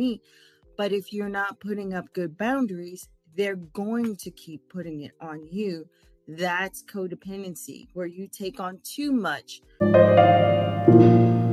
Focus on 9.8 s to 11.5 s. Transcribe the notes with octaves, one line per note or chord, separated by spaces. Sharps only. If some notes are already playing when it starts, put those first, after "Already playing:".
Already playing: G#2 F3 D5
C5 D#5
D5 F5
A#2 F3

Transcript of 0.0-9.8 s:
me. But if you're not putting up good boundaries, they're going to keep putting it on you. That's codependency, where you take on too much